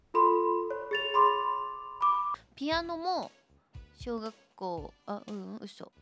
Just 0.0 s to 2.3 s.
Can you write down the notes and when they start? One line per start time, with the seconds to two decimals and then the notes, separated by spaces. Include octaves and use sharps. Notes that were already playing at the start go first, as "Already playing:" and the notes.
0.14 F4 A4 B5 C6
0.70 C#5
0.91 G#4 A6 F7
1.14 B5 C6 D6
2.01 B5 D6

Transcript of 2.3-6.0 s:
ピアノも小学校あうん嘘。